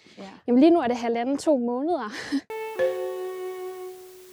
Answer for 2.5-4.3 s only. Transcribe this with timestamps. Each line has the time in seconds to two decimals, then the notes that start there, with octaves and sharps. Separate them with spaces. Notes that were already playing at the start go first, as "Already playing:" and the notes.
Already playing: A4
2.79 F#4 C5